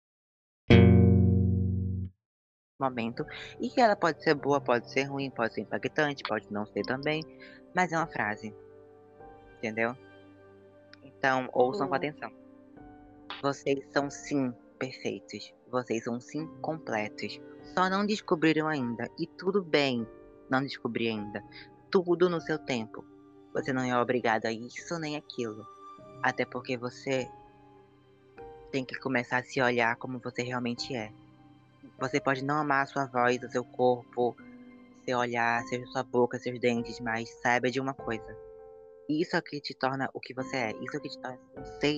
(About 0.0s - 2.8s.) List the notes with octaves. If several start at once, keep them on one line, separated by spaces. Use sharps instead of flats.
F#2 A#2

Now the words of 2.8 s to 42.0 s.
momento. E que ela pode ser boa, pode ser ruim, pode ser impactante, pode não ser também. Mas é uma frase. Entendeu? Então, ouçam com atenção. Vocês são sim perfeitos. Vocês são sim completos. Só não descobriram ainda. E tudo bem não descobrir ainda. Tudo no seu tempo. Você não é obrigado a isso nem aquilo. Até porque você tem que começar a se olhar como você realmente é. Você pode não amar a sua voz, o seu corpo, seu olhar, seja sua boca, seus dentes, mas saiba de uma coisa. Isso é que te torna o que você é. Isso é que te torna um ser